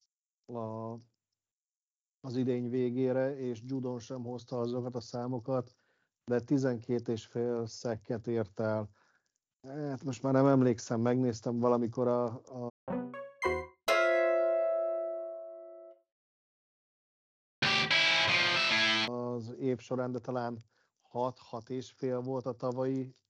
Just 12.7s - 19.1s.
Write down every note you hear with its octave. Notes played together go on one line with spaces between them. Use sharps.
C3 F#3 B3
C#5
E2 F#4 C5 B5 C6 C7
F4 C5 C#5 E5
D2 G4
C#4 E4
B1 F3
F3 E5
A3 E4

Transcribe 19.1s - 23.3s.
az év során, de talán 6-6 és fél volt a tavalyi